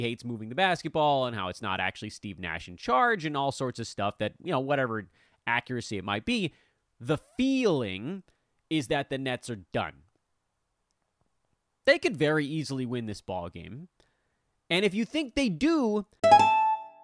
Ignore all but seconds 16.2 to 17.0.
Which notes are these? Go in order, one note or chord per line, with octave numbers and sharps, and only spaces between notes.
E5
G#5
A5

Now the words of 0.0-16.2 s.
hates moving the basketball and how it's not actually Steve Nash in charge and all sorts of stuff that, you know, whatever accuracy it might be. The feeling is that the Nets are done. They could very easily win this ball game. And if you think they do,